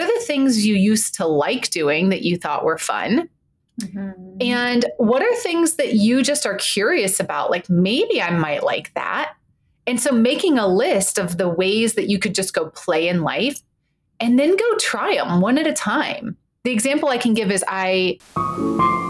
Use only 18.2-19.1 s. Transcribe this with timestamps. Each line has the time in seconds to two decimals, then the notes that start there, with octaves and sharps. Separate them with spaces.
18.36 F3 C#6 D#6
18.58 A3 C#4 E4
18.79 F3 C6 D6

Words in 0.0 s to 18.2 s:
are the things you used to like doing that you thought were fun? Mm-hmm. And what are things that you just are curious about? Like maybe I might like that. And so making a list of the ways that you could just go play in life and then go try them one at a time. The example I can give is I